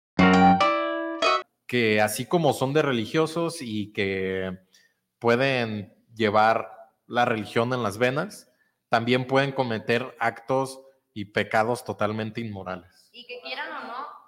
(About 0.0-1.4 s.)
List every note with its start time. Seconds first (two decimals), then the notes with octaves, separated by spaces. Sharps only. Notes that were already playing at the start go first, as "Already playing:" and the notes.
0.19 F#2 C4 F#4 A#4
0.33 G5
0.61 E4 D5
1.22 F#4 D#5 E5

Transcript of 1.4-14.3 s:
que así como son de religiosos y que pueden llevar la religión en las venas, también pueden cometer actos y pecados totalmente inmorales. Y que quieran o no,